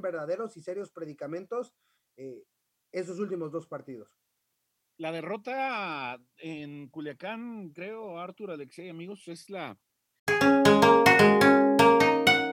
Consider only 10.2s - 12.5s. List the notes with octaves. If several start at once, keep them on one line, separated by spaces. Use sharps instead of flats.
G#4
C#4
G#3
A#3
F#4
G#3
C#4
A#3
D#4
F#5